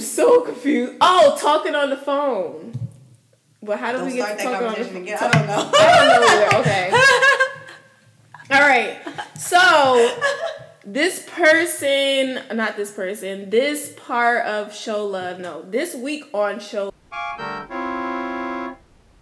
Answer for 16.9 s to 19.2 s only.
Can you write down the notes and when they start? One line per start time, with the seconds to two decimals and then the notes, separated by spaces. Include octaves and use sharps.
17.12 F5 G#5 C#6 D6
17.38 D3 G3 A3 A#4 E6 G6
17.70 C4 E4 F4 C#5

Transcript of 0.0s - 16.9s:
so confused. Oh, talking on the phone. But how do Don't we get start to that talking on the phone? again. I don't know. I don't know either. Okay. All right. So this person, not this person, this part of Show Love, no, this week on Show